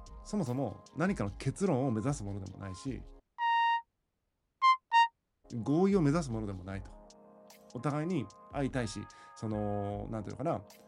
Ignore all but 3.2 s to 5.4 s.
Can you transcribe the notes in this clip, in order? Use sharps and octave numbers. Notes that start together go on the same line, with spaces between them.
A#5
C6
A#5